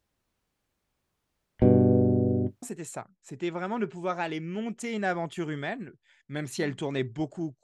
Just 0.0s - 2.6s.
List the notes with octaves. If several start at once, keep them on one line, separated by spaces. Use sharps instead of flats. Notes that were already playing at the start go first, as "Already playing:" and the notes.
G2 B2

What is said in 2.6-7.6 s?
c'était ça. C'était vraiment de pouvoir aller monter une aventure humaine, même si elle tournait beaucoup